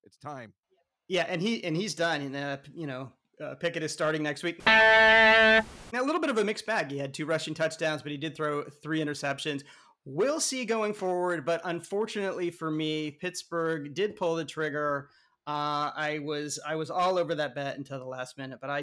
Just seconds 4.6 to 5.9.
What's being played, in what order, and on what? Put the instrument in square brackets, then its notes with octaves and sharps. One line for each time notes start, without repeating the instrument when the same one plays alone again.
[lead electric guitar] A3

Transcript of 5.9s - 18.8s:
Now, a little bit of a mixed bag. He had two rushing touchdowns, but he did throw three interceptions. We'll see going forward, but unfortunately for me, Pittsburgh did pull the trigger. Uh, I was I was all over that bet until the last minute, but I